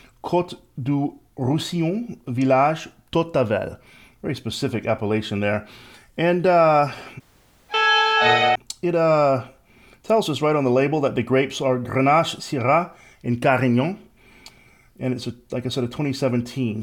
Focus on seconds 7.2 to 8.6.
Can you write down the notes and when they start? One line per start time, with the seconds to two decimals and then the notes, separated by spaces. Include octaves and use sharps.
7.74 A4 G#5
8.20 A#2 D#5 F#5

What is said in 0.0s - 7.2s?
Côte du Roussillon Village Tautavel. Very specific appellation there. And uh,